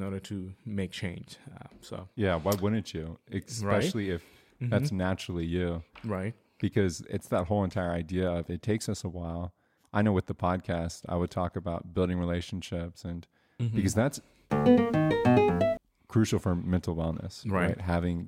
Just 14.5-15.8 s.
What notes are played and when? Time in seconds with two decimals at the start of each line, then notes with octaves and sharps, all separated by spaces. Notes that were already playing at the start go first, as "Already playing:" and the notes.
14.51 D2
14.66 B3
14.77 A#3
14.94 D#3
15.11 A#4
15.25 B2
15.37 G#4
15.48 F2
15.61 E5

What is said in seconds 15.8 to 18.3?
crucial for mental wellness, Right. right? Having